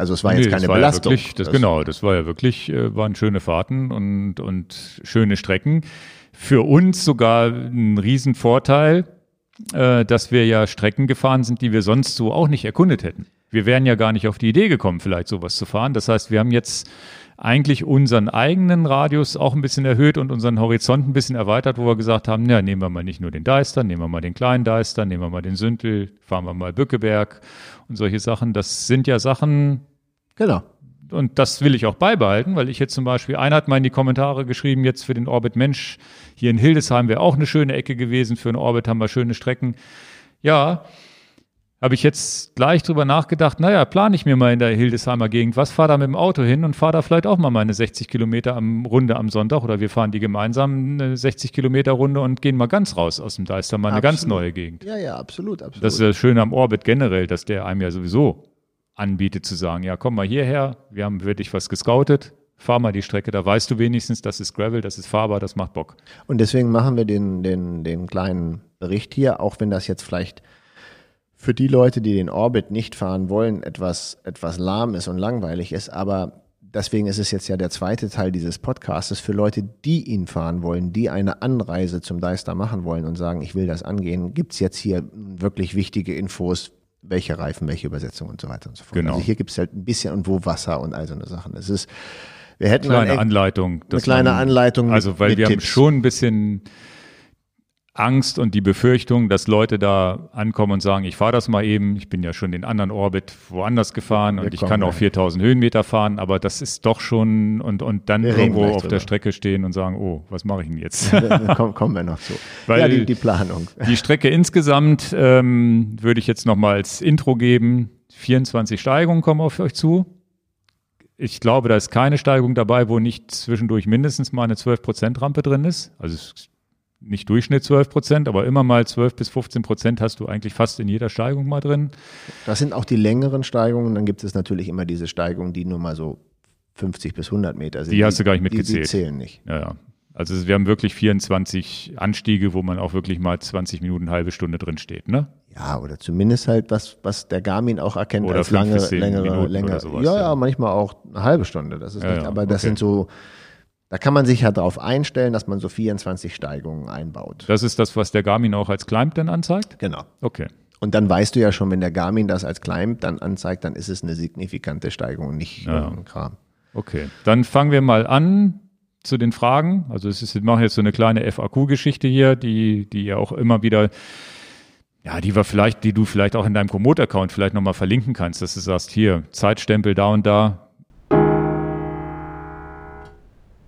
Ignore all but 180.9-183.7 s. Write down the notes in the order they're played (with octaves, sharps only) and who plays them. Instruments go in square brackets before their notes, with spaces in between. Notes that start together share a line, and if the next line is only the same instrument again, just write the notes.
[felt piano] C#2 D#3 G#4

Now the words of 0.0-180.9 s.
Also es war jetzt Nee, keine das war Belastung. Ja wirklich, das, genau, das war ja wirklich, äh, waren schöne Fahrten und, und schöne Strecken. Für uns sogar ein Riesenvorteil, äh, dass wir ja Strecken gefahren sind, die wir sonst so auch nicht erkundet hätten. Wir wären ja gar nicht auf die Idee gekommen, vielleicht sowas zu fahren. Das heißt, wir haben jetzt eigentlich unseren eigenen Radius auch ein bisschen erhöht und unseren Horizont ein bisschen erweitert, wo wir gesagt haben, ja, nehmen wir mal nicht nur den Deister, nehmen wir mal den kleinen Deister, nehmen wir mal den Sündel, fahren wir mal Bückeberg und solche Sachen. Das sind ja Sachen, Genau. und das will ich auch beibehalten, weil ich jetzt zum Beispiel, einer hat mal in die Kommentare geschrieben, jetzt für den Orbit Mensch, hier in Hildesheim wäre auch eine schöne Ecke gewesen, für einen Orbit haben wir schöne Strecken. Ja, habe ich jetzt gleich drüber nachgedacht, naja, plane ich mir mal in der Hildesheimer Gegend was, fahre da mit dem Auto hin und fahre da vielleicht auch mal meine 60 Kilometer am Runde am Sonntag oder wir fahren die gemeinsam eine 60 Kilometer Runde und gehen mal ganz raus aus dem Deister, mal eine ganz Absolut. neue Gegend. Ja, ja, absolut, absolut. Das ist das Schöne am Orbit generell, dass der einem ja sowieso anbietet zu sagen, ja, komm mal hierher, wir haben wirklich was gescoutet, fahr mal die Strecke, da weißt du wenigstens, das ist Gravel, das ist fahrbar, das macht Bock. Und deswegen machen wir den, den, den kleinen Bericht hier, auch wenn das jetzt vielleicht für die Leute, die den Orbit nicht fahren wollen, etwas, etwas lahm ist und langweilig ist. Aber deswegen ist es jetzt ja der zweite Teil dieses Podcastes für Leute, die ihn fahren wollen, die eine Anreise zum Deister machen wollen und sagen, ich will das angehen, gibt's jetzt hier wirklich wichtige Infos, welche Reifen, welche Übersetzung und so weiter und so fort. Genau. Also hier gibt's halt ein bisschen und wo Wasser und all so eine Sachen. Es ist, wir hätten Kleine ein- Anleitung. eine kleine man- Anleitung. mit- Also, weil wir haben Tipps. schon ein bisschen Angst und die Befürchtung, dass Leute da ankommen und sagen, ich fahre das mal eben, ich bin ja schon den anderen Orbit woanders gefahren und ich kann auch gleich. 4000 Höhenmeter fahren, aber das ist doch schon und, und dann Wir irgendwo auf der. Strecke stehen und sagen, oh, was mache ich denn jetzt? Kommen, wir noch zu. Weil- ja, die, die Planung. Die Strecke insgesamt ähm, würde ich jetzt nochmal als Intro geben. 24 Steigungen kommen auf euch zu. Ich glaube, da ist keine Steigung dabei, wo nicht zwischendurch mindestens mal eine 12% Rampe drin ist. Also es ist nicht Durchschnitt 12%, aber immer mal 12 bis 15% hast du eigentlich fast in jeder Steigung mal drin. Das sind auch die längeren Steigungen. Dann gibt es natürlich immer diese Steigungen, die nur mal so 50 bis 100 Meter sind. Die hast du gar nicht die, die mitgezählt. zählen nicht. Ja, ja. Also wir haben wirklich 24 Anstiege, wo man auch wirklich mal 20 Minuten, halbe Stunde drin steht, ne? Ja, oder zumindest halt was, was der Garmin auch erkennt Oder als lange, längere, längere. sowas, ja, ja. ja, manchmal auch eine halbe Stunde. Das ist Ja, nicht, aber das okay. sind so, da kann man sich ja darauf einstellen, dass man so 24 Steigungen einbaut. Das ist das, was der Garmin auch als Climb dann anzeigt? Genau. Okay. Und dann weißt du ja schon, wenn der Garmin das als Climb dann anzeigt, dann ist es eine signifikante Steigung und nicht Ja. irgendein Kram. Okay, dann fangen wir mal an zu den Fragen. Also es ist, wir machen jetzt so eine kleine FAQ-Geschichte hier, die, die ja auch immer wieder, ja, die wir vielleicht, die du vielleicht auch in deinem Komoot-Account vielleicht nochmal verlinken kannst, dass du sagst, hier, Zeitstempel da und da